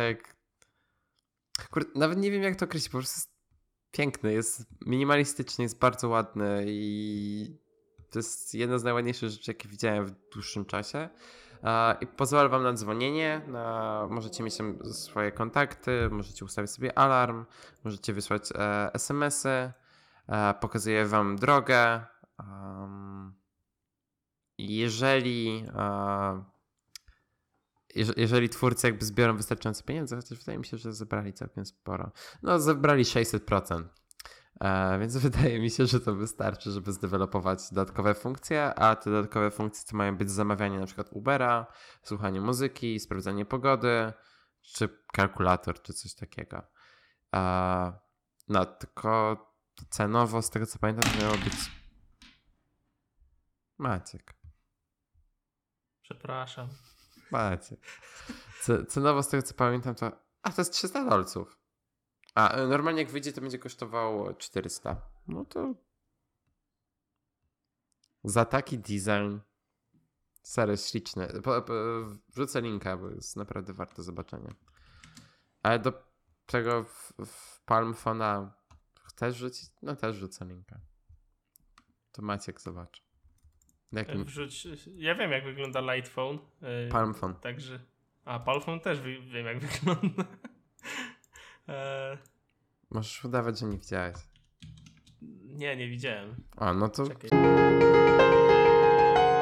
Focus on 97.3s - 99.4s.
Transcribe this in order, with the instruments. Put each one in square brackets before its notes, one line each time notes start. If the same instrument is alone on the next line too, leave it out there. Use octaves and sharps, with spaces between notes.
[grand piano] F#2 C#3 F3 G#4
A#4
G#4
G#4
A#4
G#4
A#4
C5
A#4
G#4
A#4
G#5
G#5
F#5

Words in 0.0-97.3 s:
jak nawet nie wiem jak to określić, po prostu jest piękny, jest minimalistyczny, jest bardzo ładny i to jest jedna z najładniejszych rzeczy, jakie widziałem w dłuższym czasie. I pozwala wam na dzwonienie, na, możecie mieć swoje kontakty, możecie ustawić sobie alarm, możecie wysłać e, SMS-y, e, pokazuje wam drogę. Um, jeżeli jeżeli twórcy jakby zbiorą wystarczające pieniądze, chociaż wydaje mi się, że zebrali całkiem sporo. No, zebrali 600%. E, więc wydaje mi się, że to wystarczy, żeby zdevelopować dodatkowe funkcje, a te dodatkowe funkcje to mają być zamawianie na przykład Ubera, słuchanie muzyki, sprawdzanie pogody, czy kalkulator, czy coś takiego. E, no, tylko cenowo, z tego co pamiętam, miało być Maciek. Przepraszam. Macie. Cenowo z tego co pamiętam to... A, to jest 300 dolców. A, e, normalnie jak wyjdzie to będzie kosztowało 400. No to... Za taki design... Stary, śliczny. Wrzucę linka, bo jest naprawdę warto zobaczenia. Ale do tego w, w Palm chcesz rzucić? No też rzucę linka. To Maciek zobaczy. Jakim? Wrzuć, ja wiem, jak wygląda Light Phone. Y, Palm Phone. Także. A, Palm Phone też wiem, jak wygląda. e... Możesz udawać, że nie widziałeś. Nie, nie widziałem. A, no to Czekaj,